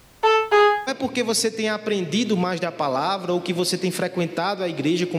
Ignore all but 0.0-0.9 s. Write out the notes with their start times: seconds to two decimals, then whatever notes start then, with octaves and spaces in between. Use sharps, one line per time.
0.23 A4
0.52 G#4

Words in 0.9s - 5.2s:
é porque você tem aprendido mais da palavra ou que você tem frequentado a igreja com